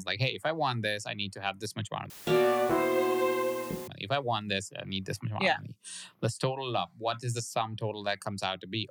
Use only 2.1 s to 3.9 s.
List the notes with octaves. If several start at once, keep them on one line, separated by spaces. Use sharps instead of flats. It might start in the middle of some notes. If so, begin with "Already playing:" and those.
B2 A#3 F#4 C#5 D5
E4 F#4 B4 C5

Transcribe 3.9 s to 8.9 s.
money. If I want this, I need this much amount Yeah. of money. Let's total up. What is the sum total that comes out to be?